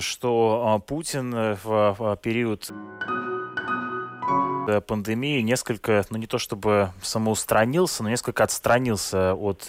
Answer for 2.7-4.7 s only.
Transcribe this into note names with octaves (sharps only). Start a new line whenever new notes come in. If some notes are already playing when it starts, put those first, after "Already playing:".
Already playing: G#2 F#3 F#6
F#6
B2 F#3 D#6
F#6
B2 F#3 D#6
B5
F#2 C#3 F#3 C#6